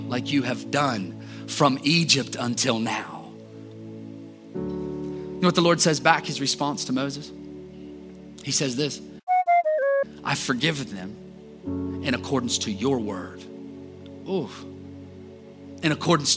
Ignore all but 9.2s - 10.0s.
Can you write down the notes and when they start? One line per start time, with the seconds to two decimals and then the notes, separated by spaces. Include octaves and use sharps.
9.28 F#5
9.47 F5
9.65 D#5
9.78 C5
9.82 C#5